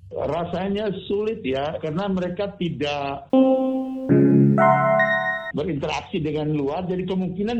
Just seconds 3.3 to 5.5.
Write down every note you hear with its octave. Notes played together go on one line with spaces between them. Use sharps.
C4
C#3 F3 G#3
E5 F#5 A#5 C6
A#6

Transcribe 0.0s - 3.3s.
Rasanya sulit ya, karena mereka tidak